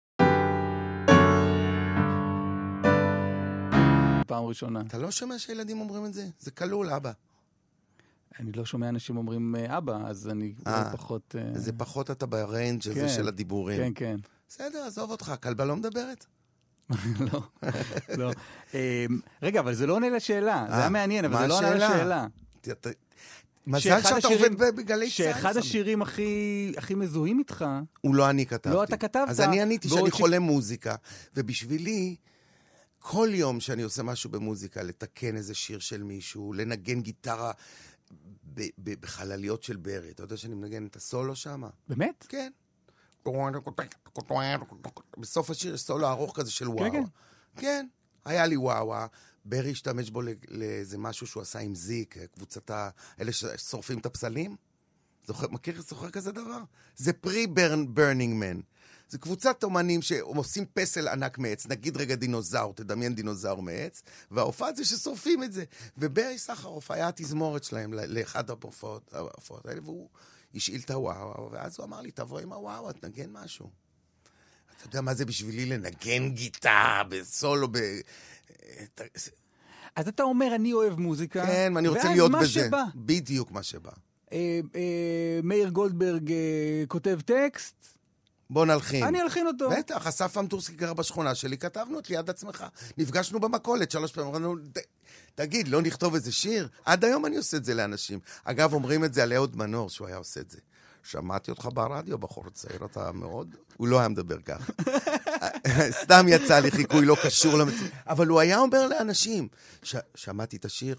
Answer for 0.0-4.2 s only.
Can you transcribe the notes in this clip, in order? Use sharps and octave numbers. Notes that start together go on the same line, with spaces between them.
F#2 D3 G4 B4
F#2 D3 A4 C#5
G2 D3
G2 D3 B4 D5
C#2 C#3 E3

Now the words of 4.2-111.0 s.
פעם ראשונה. אתה לא שומע שילדים אומרים את זה? זה כלול, אבא. אני לא שומע אנשים אומרים אה, אבא, אז אני אה, אה, פחות... אה, זה פחות אתה ב range הזה כן, של הדיבורים. כן, כן. בסדר, עזוב אותך, הכלבה לא מדברת? לא, לא. רגע, אבל זה לא עונה לשאלה. זה היה מעניין, אבל זה לא עונה לשאלה. מזל שאתה עובד בגלי צה"ל. שאחד השירים הכי, הכי מזוהים איתך... הוא לא אני כתבתי. לא אתה כתבת. אז אני עניתי שאני ש... חולה מוזיקה, ובשבילי, כל יום שאני עושה משהו במוזיקה, לתקן איזה שיר של מישהו, לנגן גיטרה בחלליות של ברי, אתה יודע שאני מנגן את הסולו שם? באמת? כן. בסוף השיר יש סולו ארוך כזה של וואו. כן, כן. כן, היה לי וואו. ברי השתמש בו לאיזה משהו שהוא עשה עם זיק, קבוצת ה... אלה ששורפים את הפסלים. זוכר, מכיר, זוכר כזה דבר? זה פרי- Burning Man. זה קבוצת אומנים שעושים פסל ענק מעץ, נגיד רגע דינוזאור, תדמיין דינוזאור מעץ, וההופעה זה ששורפים את זה. וברי סחרוף היה התזמורת שלהם לאחד ההופעות האלה, והוא השאיל את הוואו, ואז הוא אמר לי, תבוא עם הוואו, תנגן משהו. אתה יודע מה זה בשבילי לנגן גיטה בסולו, ב... אז אתה אומר, אני אוהב מוזיקה, כן, ואני רוצה להיות בזה. ואז מה שבא. בדיוק מה שבא. אה, אה, מאיר גולדברג אה, כותב טקסט. בוא נלחין. אני אלחין אותו. בטח, אסף אמטורסקי גר בשכונה שלי, כתבנו את ליד עצמך. נפגשנו במכולת שלוש פעמים, אמרנו, תגיד, לא נכתוב איזה שיר? עד היום אני עושה את זה לאנשים. אגב, אומרים את זה על אהוד מנור, שהוא היה עושה את זה. שמעתי אותך ברדיו, בחור צעיר, אתה מאוד... הוא לא היה מדבר ככה. סתם יצא לי חיקוי לא קשור למציאות. אבל הוא היה אומר לאנשים, ש... שמעתי את השיר